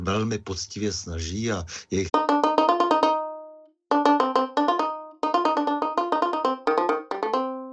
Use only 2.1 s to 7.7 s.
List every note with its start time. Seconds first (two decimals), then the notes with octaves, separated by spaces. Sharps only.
2.14 D#4
2.29 D4
2.43 D#4
2.58 D#4
2.69 F4
2.80 F4
2.91 D#4
3.03 D#4
3.91 D4
4.05 D4
4.20 C4
4.35 C4
4.57 D4
4.68 F4
4.79 D#4
5.23 D#4
5.34 F4
5.45 D#4
5.57 D4
5.67 D4
5.82 D#4
5.97 F4
6.12 D#4
6.22 F4
6.33 D#4
6.45 C4
6.67 D#3
6.78 F3
6.89 D#3
7.11 G3
7.23 A3
7.33 C4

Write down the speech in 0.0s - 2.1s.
velmi poctivě snaží a jejich